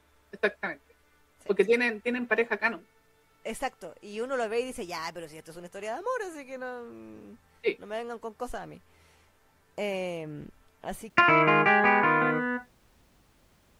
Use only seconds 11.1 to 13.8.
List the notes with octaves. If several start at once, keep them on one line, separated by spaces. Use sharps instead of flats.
F4
D#3 E4
G#3 F4
G#3 G4
B3 G4
D#3 F4
B3